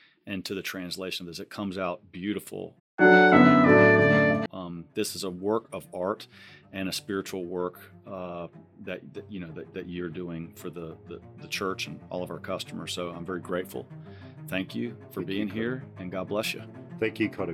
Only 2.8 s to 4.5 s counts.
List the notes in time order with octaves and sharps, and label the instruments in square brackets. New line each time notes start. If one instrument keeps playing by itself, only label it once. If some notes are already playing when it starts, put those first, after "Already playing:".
[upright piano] F#3 D4 A4 [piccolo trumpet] F#5
[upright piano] F#2 D3 B3 E4 [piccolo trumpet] E5
[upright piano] A2 F#3 A3 D4 [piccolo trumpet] D5
[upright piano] F#2 D3 A3 [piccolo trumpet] D5
[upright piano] A4 E5